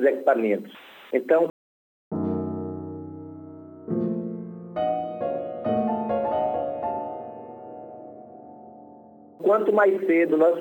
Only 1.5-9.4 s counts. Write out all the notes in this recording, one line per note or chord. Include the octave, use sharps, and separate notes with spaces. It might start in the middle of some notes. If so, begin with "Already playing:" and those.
F#2 D#3 A3
A#2 F3 A3
D#5 F#5
C#5 F5
A#2 A3 D#5 F#5
F5 A5
C#5 F5
A5
D#5 F#5
C#5 F5
F5 A5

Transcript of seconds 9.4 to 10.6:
quanto mais cedo nós